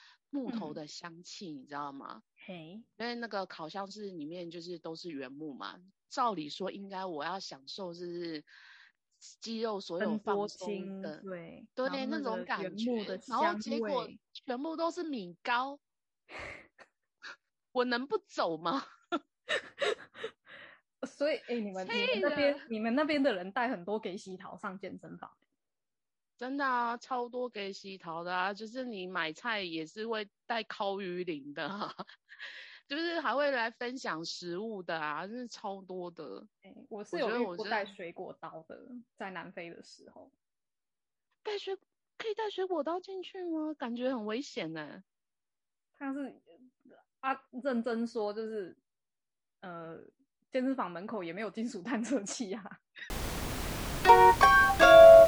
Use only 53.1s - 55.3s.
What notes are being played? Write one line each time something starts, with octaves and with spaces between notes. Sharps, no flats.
F#4 A#4
G5 C#6
E4 C#5 F5